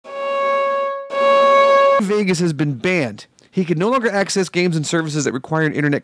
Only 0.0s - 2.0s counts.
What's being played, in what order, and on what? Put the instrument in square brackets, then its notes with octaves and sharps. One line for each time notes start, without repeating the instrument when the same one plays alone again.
[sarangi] C#5
C#5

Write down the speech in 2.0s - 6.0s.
Vegas has been banned, he can no longer access games and services that require an internet